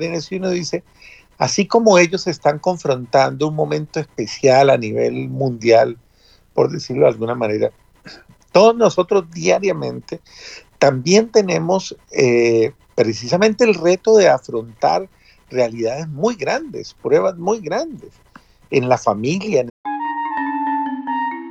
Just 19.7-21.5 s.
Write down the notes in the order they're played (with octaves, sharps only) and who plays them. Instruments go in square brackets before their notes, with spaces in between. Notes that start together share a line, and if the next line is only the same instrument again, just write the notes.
[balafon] D4 [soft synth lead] G#5
[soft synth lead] A#5
[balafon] D#4
[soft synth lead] A#5
[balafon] D#4
[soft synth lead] A5
[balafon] C#4
D4
C#4
C4
[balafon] C4 [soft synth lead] A#5
[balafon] E4